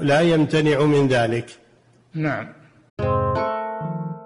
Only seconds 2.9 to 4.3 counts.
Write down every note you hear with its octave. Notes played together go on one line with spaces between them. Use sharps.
F2 G#2 C3 G#3 C4
A3 A#4 C#6 F#6
D#3 F3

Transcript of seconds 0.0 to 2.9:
لا يمتنع من ذلك. نعم.